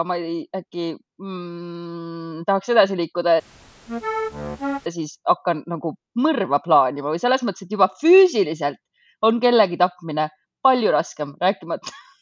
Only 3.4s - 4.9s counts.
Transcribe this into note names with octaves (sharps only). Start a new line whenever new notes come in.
A#3
A4
D2
C#4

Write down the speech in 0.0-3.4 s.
ma ei, äkki mm, tahaks edasi liikuda